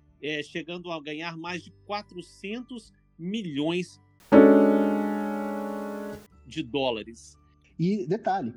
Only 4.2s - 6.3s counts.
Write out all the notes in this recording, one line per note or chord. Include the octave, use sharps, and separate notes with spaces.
G#3 C#4 D4 F#4 A4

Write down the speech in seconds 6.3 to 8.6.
de dólares. E detalhe,